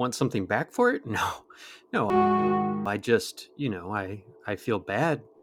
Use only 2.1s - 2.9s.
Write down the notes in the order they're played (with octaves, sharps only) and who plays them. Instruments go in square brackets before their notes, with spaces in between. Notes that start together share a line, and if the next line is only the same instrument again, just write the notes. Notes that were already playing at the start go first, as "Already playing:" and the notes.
Already playing: [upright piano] G#2 F3 G#3 [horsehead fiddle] F#4
[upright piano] D#3